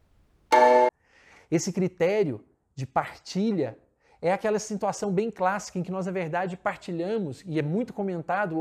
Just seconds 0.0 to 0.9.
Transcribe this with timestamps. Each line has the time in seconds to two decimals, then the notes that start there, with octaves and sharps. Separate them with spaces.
0.52 B2 A5